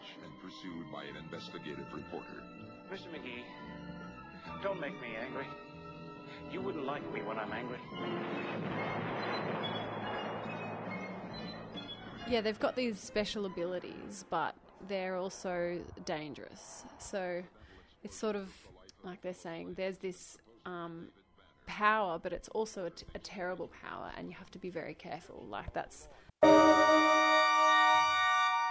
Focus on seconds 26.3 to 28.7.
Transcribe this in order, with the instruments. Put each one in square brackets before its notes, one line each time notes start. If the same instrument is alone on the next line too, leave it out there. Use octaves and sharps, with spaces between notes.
[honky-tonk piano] D#4 [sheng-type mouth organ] F#5 A#5 D6